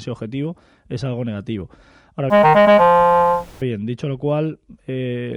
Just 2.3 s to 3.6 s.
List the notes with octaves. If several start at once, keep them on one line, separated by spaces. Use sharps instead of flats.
G#3
D#3
G#3
G#3
F3